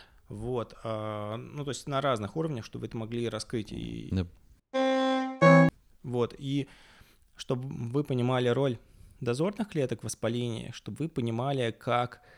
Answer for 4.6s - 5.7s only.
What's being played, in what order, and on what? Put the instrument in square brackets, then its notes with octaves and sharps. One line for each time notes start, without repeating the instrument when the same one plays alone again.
[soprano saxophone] C4
[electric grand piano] E3 C4 [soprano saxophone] C#5